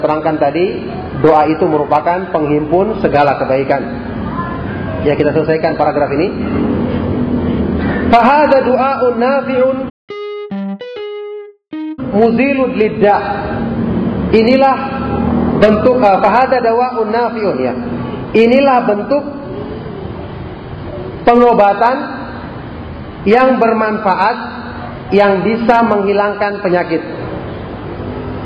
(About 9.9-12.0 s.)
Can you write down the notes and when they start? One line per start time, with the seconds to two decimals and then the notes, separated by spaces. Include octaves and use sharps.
10.10 G#4
10.51 G3
10.81 B4
10.96 G#4
11.73 D#4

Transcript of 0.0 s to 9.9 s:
terangkan tadi, doa itu merupakan penghimpun segala kebaikan. Ya kita selesaikan paragraf ini. Fahada du'aun nafi'un